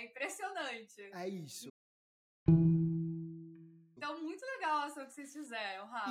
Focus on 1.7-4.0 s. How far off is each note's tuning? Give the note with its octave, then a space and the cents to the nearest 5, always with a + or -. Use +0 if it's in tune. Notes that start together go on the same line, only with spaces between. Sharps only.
E3 -5